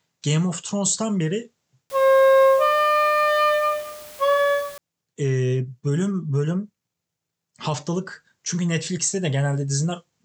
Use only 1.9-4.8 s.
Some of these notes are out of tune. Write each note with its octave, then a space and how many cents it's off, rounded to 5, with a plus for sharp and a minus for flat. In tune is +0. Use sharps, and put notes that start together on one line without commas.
C5 +40
D5 +40
C#5 +45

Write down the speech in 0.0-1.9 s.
Game of Thrones'tan beri